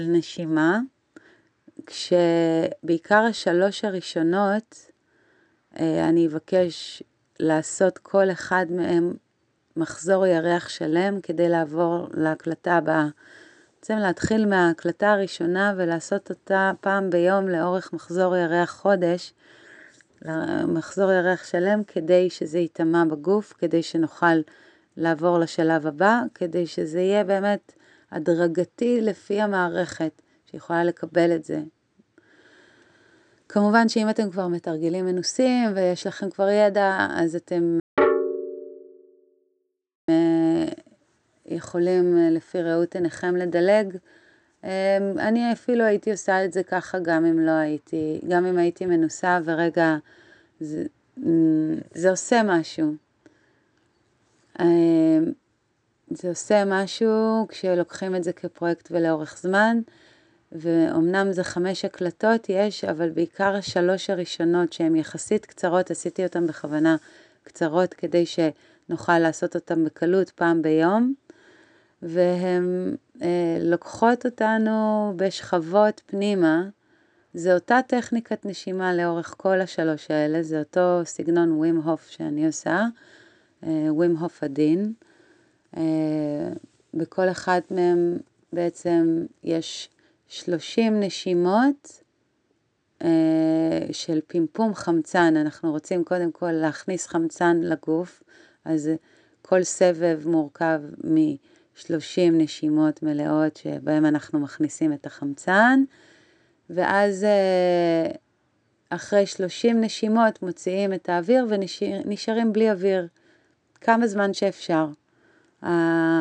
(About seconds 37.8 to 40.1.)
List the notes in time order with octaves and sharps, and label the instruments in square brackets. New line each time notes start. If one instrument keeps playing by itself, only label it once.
[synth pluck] C#4 F#4 G4 A4 A#4 D5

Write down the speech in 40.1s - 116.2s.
uh, יכולים uh, לפי ראות עיניכם לדלג. Um, אני אפילו הייתי עושה את זה ככה גם אם לא הייתי, גם אם הייתי מנוסה ורגע, זה, זה עושה משהו. Um, זה עושה משהו כשלוקחים את זה כפרויקט ולאורך זמן. ואומנם זה חמש הקלטות יש, אבל בעיקר השלוש הראשונות שהן יחסית קצרות, עשיתי אותן בכוונה קצרות כדי שנוכל לעשות אותן בקלות פעם ביום, והן אה, לוקחות אותנו בשכבות פנימה. זה אותה טכניקת נשימה לאורך כל השלוש האלה, זה אותו סגנון ווים הוף שאני עושה, אה, ווים הוף עדין. אה, בכל אחד מהם בעצם יש 30 נשימות אה, של פמפום חמצן. אנחנו רוצים קודם כל להכניס חמצן לגוף, אז כל סבב מורכב מ-30 נשימות מלאות שבהם אנחנו מכניסים את החמצן, ואז אה, אחרי 30 נשימות מוציאים את האוויר ונשארים בלי אוויר כמה זמן שאפשר.